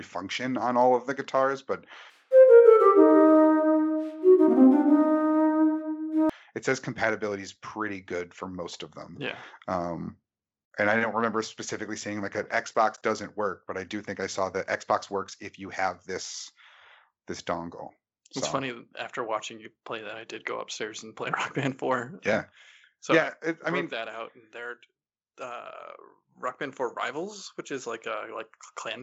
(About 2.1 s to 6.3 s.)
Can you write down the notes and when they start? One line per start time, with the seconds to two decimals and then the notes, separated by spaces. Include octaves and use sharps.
2.32 C5
2.48 A#4
2.65 A4
2.80 G4
2.96 D#4
4.23 F#4
4.39 D#4
4.49 A#3
4.55 C4
4.71 D4
4.87 D#4
6.14 D#4